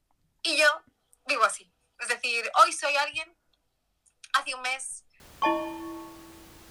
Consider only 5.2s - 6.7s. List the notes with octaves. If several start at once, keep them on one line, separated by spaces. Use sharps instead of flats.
E4 D#5 A5 C#6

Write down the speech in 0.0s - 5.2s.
y yo vivo así. Es decir, hoy soy alguien, hace un mes